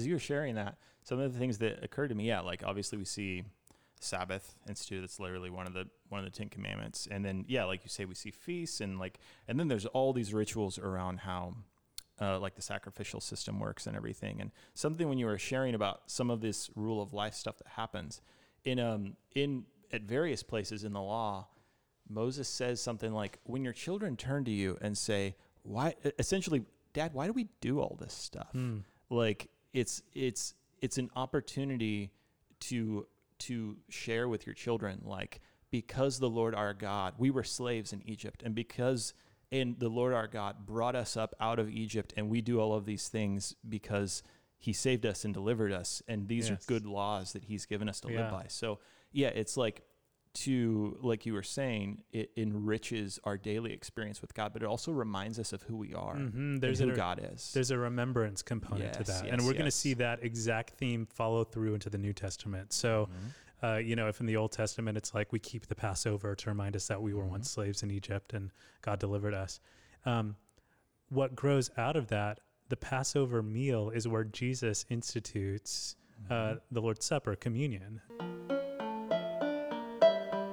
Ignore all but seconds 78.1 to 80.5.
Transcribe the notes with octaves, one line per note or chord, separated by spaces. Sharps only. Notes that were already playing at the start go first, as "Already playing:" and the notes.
Already playing: A#3
F3
C#4
A3
F3 E5
D4
A#3
G3 E5
G3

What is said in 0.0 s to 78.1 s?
you were sharing that, some of the things that occurred to me, yeah, like obviously we see Sabbath instituted. That's literally one of the one of the Ten Commandments, and then yeah, like you say, we see feasts and like, and then there's all these rituals around how. Uh, like the sacrificial system works and everything, and something when you were sharing about some of this rule of life stuff that happens in um in at various places in the law, Moses says something like, "When your children turn to you and say, why?" Essentially, Dad, why do we do all this stuff? Like it's it's it's an opportunity to to share with your children, like because the Lord our God, we were slaves in Egypt, and because and the Lord our God brought us up out of Egypt, and we do all of these things because He saved us and delivered us, and these Yes. are good laws that He's given us to Yeah. live by. So yeah, it's like to like you were saying, it enriches our daily experience with God, but it also reminds us of who we are Mhm, there's and who a- God is. there's a remembrance component to that, yes, and we're going to see that exact theme follow through into the New Testament. So, Mm-hmm. uh, you know, if in the Old Testament it's like we keep the Passover to remind us that we were Mm-hmm. once slaves in Egypt and God delivered us. Um, what grows out of that, the Passover meal, is where Jesus institutes Mm-hmm. uh, the Lord's Supper, communion,